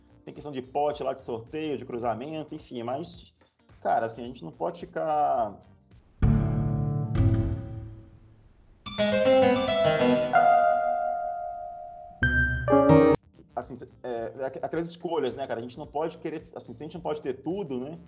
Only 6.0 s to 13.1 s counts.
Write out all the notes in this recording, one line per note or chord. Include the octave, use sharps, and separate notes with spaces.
B1 A2 D3
F#1 A2 C4
D2
D6
G#3
C5
C4
B3
D6
E5
D#3
B2
D#5 F5 F#5
C#2 B2 G6
C#4 G#4 D5
D#3